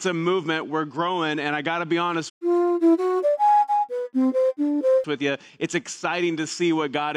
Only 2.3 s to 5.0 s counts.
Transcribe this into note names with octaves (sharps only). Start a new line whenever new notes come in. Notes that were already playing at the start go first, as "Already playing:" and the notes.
F4
E4
F#4
D5
G#5
G#5
B4
C4
C5
D4
C5